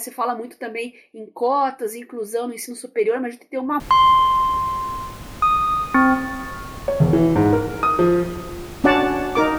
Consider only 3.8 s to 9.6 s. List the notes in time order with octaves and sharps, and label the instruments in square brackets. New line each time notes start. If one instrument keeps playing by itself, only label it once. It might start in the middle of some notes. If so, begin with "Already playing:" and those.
[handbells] C6
D#6
C4
[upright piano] C#5
E1
E3
G#2
A#4
D#6
F3
[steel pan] C#4 D4 F#4 D5 F#5 A5
D#4 A#4 D6